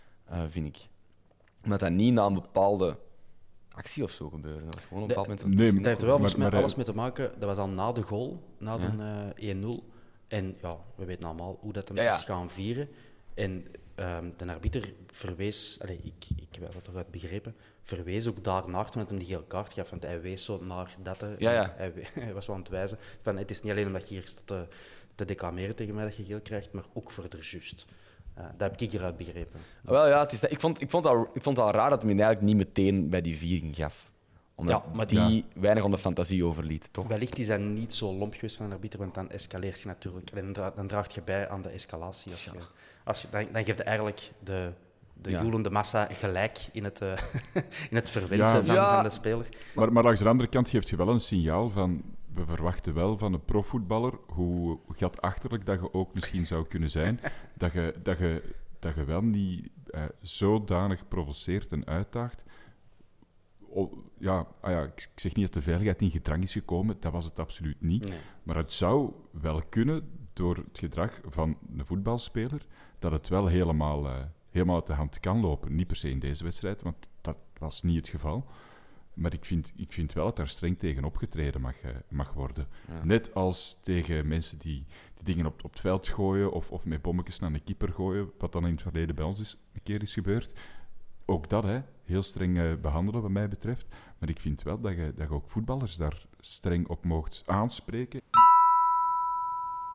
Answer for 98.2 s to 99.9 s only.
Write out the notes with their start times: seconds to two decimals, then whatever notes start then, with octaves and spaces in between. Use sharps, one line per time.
98.34 B5 E6